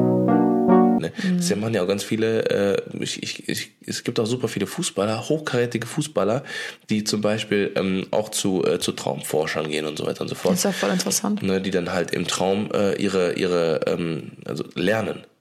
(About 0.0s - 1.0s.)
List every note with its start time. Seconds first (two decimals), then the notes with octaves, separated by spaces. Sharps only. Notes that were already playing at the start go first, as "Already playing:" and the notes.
Already playing: B2 F#3 B3 D#4
0.28 A#3 D4 F#4
0.68 F#3 A#3 D4 F#4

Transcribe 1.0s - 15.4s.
Ne? Mhm. Das machen ja auch ganz viele, äh, ich, ich, ich, es gibt auch super viele Fußballer, hochkarätige Fußballer, die zum Beispiel ähm, auch zu, äh, zu Traumforschern gehen und so weiter und so fort Das ist ja voll interessant. Ne, die dann halt im Traum äh, ihre ihre ähm, also lernen.